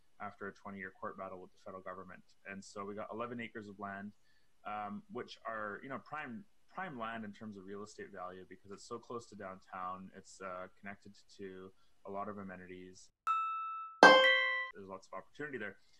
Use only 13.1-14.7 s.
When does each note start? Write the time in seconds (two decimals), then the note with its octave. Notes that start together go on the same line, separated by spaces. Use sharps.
13.27 E6
14.03 C5 C#6 C7
14.24 B6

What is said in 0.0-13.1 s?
after a 20 year court battle with the federal government. And so we got 11 acres of land, um, which are, you know, prime prime land in terms of real estate value because it's so close to downtown. It's uh, connected to a lot of amenities.